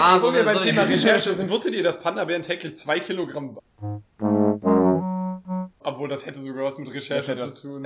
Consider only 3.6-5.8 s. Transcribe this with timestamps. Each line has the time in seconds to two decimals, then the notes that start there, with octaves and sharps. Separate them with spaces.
3.81 G#2
4.22 G#2 A3
4.64 F#2 G#3
4.84 F#3
4.92 E3
5.00 F#3
5.47 F#3